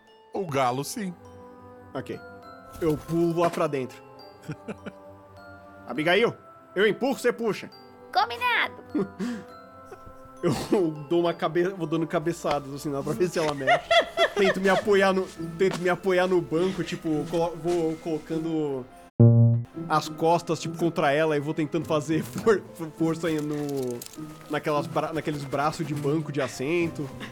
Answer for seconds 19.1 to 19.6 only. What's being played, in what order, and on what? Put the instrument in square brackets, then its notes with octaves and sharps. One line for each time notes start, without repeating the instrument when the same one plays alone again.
[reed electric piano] A#2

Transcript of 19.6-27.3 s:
as costas tipo contra ela e vou tentando fazer for- força no naquelas bra- naqueles braços de banco de assento.